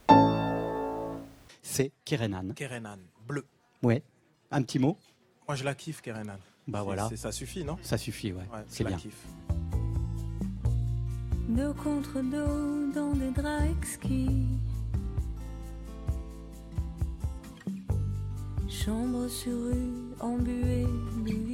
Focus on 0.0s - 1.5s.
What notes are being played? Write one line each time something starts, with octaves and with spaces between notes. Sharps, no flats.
A1 A2 C#4 A5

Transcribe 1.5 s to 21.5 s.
c'est Kerenan. Kerenan, bleu. Ouais. Un petit mot? Moi, je la kiffe, Kerenan. Bah voilà. Ça suffit, non? Ça suffit, ouais. Ouais, c'est je la bien. kiffe. Dos contre dos dans des draps exquis. Chambre sur rue embuée de